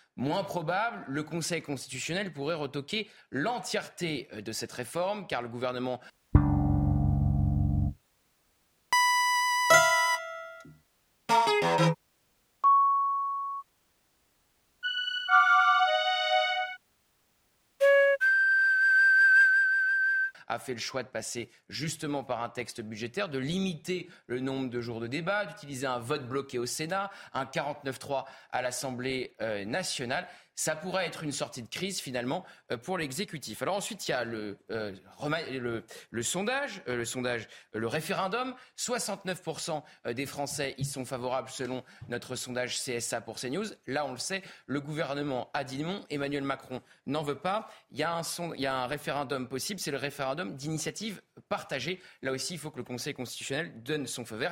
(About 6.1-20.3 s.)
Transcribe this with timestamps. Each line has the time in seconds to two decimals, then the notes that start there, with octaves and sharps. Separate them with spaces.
6.35 F#1 C#2 G2 D4
8.93 B5
9.70 E5 F5
11.29 A3
11.47 G#4
11.62 E2
11.78 D#3
12.64 C#6
14.83 F#6
15.28 F#5 D6 F6
15.85 D#5
17.81 C#5
18.21 G6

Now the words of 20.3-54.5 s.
a fait le choix de passer justement par un texte budgétaire, de limiter le nombre de jours de débat, d'utiliser un vote bloqué au Sénat, un 49-3 à l'Assemblée euh, nationale ça pourrait être une sortie de crise finalement euh, pour l'exécutif. Alors ensuite, il y a le, euh, le, sondage, euh, le sondage, le référendum. 69% des Français y sont favorables selon notre sondage CSA pour CNews. Là, on le sait, le gouvernement a dit non. Emmanuel Macron n'en veut pas. Il y a un référendum possible, c'est le référendum d'initiative partagée. Là aussi, il faut que le Conseil constitutionnel donne son feu vert.